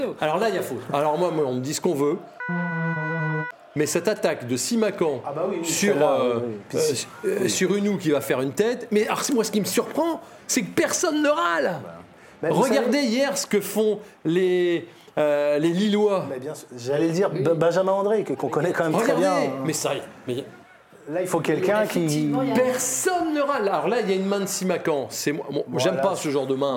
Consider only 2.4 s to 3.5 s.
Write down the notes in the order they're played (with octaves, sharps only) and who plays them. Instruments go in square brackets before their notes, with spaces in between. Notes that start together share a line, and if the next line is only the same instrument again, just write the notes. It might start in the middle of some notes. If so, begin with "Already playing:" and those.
Already playing: [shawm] B4
[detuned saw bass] F3
E3
D#3
E3
D#3